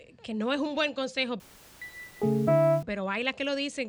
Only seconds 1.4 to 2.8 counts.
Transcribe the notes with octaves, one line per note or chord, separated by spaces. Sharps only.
B6
C#3 A3 G#4
D3 E4